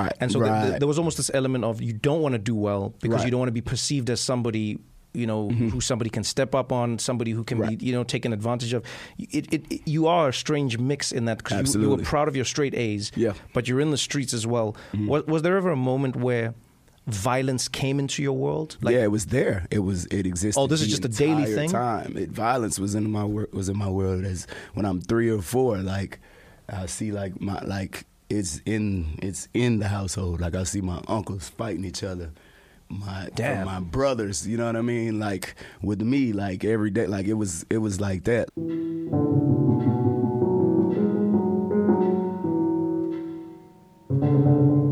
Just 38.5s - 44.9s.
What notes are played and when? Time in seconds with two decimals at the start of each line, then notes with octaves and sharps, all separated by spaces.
38.57 E3
39.07 E3
39.13 D3
39.31 C#3
39.49 B2
39.67 B2
39.86 B2
40.04 B2
40.23 B2
40.42 F#3
40.60 E3
40.78 F#3
40.96 G#3
41.15 G#3
41.34 F#3
41.71 G#3
41.88 F#3
42.44 E3
44.10 C#3
44.22 D3
44.34 C#3
44.45 D3
44.58 C#3
44.69 D3